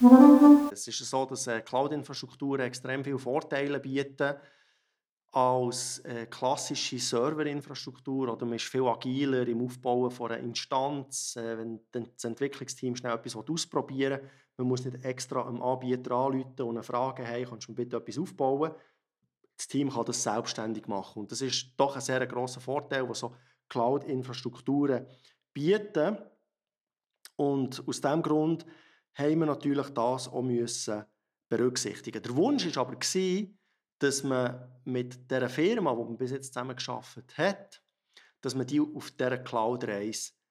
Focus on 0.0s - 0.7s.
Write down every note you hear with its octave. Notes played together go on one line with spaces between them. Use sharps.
B3
C4
D4
D4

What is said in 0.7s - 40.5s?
es ist so, dass äh, Cloud-Infrastrukturen extrem viele Vorteile bieten als äh, klassische Serverinfrastruktur. Oder man ist viel agiler im Aufbauen von einer Instanz. Äh, wenn das Entwicklungsteam schnell etwas ausprobieren will, man muss nicht extra einem Anbieter anrufen und eine Frage haben, kannst du bitte etwas aufbauen? Das Team kann das selbstständig machen. Und das ist doch ein sehr grosser Vorteil, was so Cloud-Infrastrukturen bieten. Und aus diesem Grund haben wir natürlich das auch müssen berücksichtigen. Der Wunsch war aber, dass man mit der Firma, die man bis jetzt zusammen geschafft hat, dass man die auf dieser Cloud-Reise